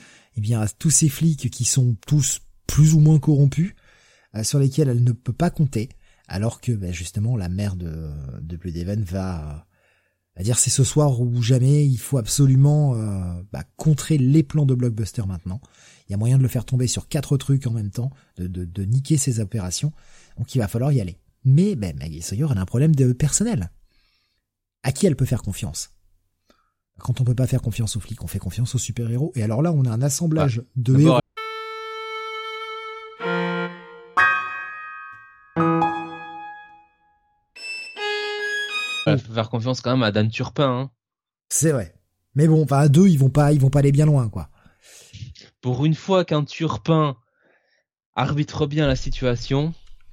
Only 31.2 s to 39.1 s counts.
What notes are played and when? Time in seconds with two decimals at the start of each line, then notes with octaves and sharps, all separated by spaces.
31.38 A4
33.20 F3 A#4
34.17 C#6 D#6 G6 G#6 A#6 D#7
35.56 E3 D#6
35.82 G#5
37.57 E7
37.98 G#4
38.40 G#6
38.72 D#6